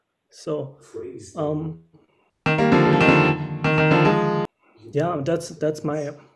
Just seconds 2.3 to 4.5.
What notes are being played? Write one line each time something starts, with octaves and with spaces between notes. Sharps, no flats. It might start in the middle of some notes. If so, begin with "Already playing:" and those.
D#3
G3 A#3
D3 F3
G3
F3
D#3
D3 F3
D#3
D#3
D3 F3
F3 G#3